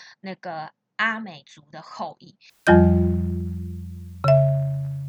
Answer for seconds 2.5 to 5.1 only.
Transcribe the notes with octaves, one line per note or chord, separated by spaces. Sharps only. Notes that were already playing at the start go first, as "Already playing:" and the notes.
F2 F3 G3 F4 D#5 G6
C#3 E5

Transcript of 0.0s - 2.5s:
那个阿美族的后裔。